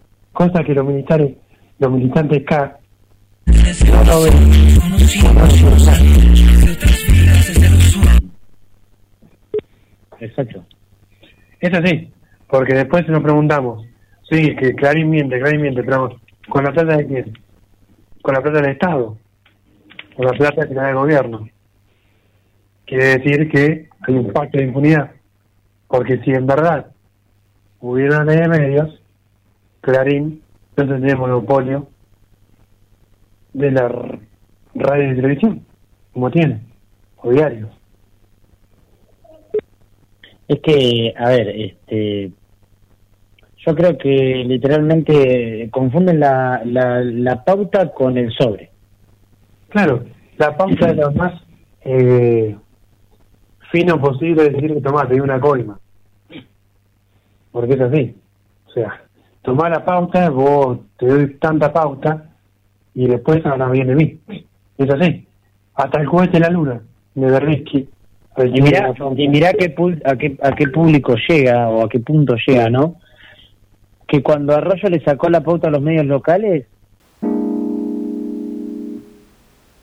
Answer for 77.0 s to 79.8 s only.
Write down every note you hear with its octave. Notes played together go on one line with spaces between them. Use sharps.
G#3 A#3 D4 E4 G#4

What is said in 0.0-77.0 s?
Cosa que los militares, los militantes K no lo ven. No Exacto. Es así, porque después nos preguntamos, sí, que Clarín miente, Clarín miente, pero ¿con la plata de quién? Con la plata del Estado, con la plata que da el gobierno. Quiere decir que hay un pacto de impunidad, porque si en verdad hubiera una ley de medios, Clarín no tendría monopolio de la radio y televisión, como tiene, o diarios. Es que, a ver, este, yo creo que literalmente confunden la, la, la pauta con el sobre. Claro, la pauta es lo más eh, fino posible de decir que tomá, te una coima. Porque es así. O sea, tomá la pauta, vos te doy tanta pauta y después habla bien de mí. Es así. Hasta el juguete de la luna, de Berlinski. Y mirá, y mirá qué pu- a, qué, a qué público llega o a qué punto llega, ¿no? Que cuando Arroyo le sacó la pauta a los medios locales,